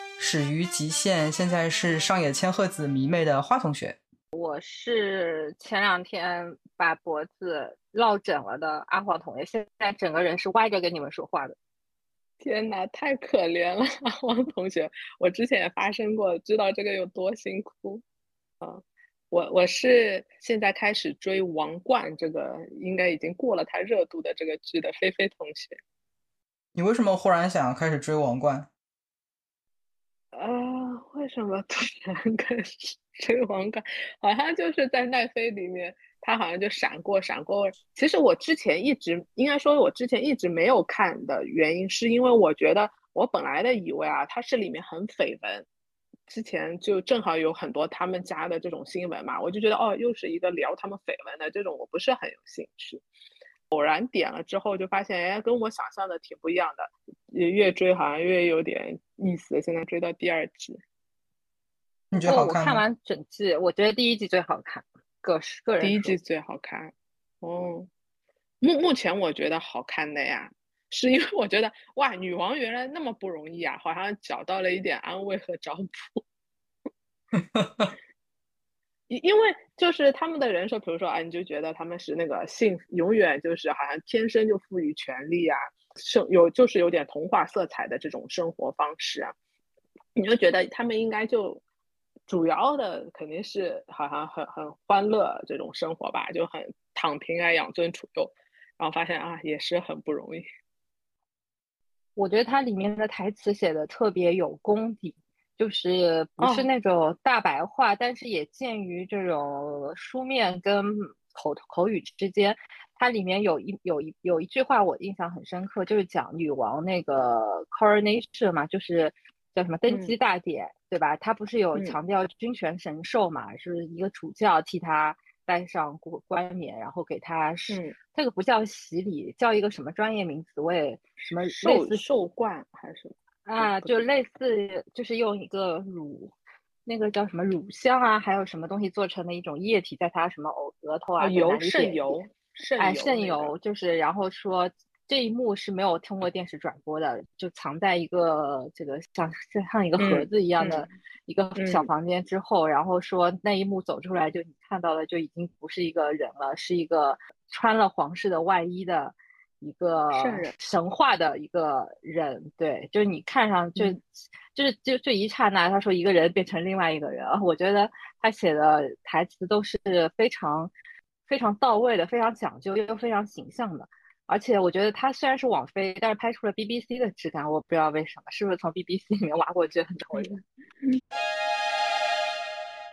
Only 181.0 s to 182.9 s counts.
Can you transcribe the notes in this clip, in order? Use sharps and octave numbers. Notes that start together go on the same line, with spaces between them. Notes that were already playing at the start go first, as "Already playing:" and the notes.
D#5 F5 G#5